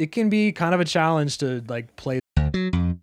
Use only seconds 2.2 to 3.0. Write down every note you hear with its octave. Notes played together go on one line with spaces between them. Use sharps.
D2
F#3
F2